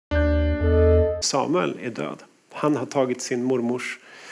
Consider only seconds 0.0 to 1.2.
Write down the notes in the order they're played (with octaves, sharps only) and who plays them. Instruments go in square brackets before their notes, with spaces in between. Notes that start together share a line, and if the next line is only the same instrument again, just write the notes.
[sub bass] D#2 [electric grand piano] D4 G6
[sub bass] E2 [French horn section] A4 D#5